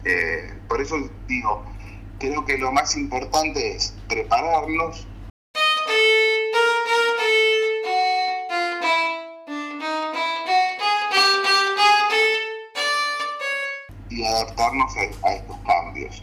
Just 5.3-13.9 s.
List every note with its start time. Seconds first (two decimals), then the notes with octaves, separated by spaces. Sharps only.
5.55 D#5
5.87 A4
6.53 A#4
6.86 A#4
7.18 A4
7.83 F#4
8.49 F4
8.82 E4
9.48 D4
9.80 D#4
10.13 E4
10.46 F#4
10.79 G#4
11.11 G4
11.44 G4
11.77 G#4
12.10 A4
12.75 D5
13.40 C#5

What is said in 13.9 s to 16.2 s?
y adaptarnos a, estos cambios.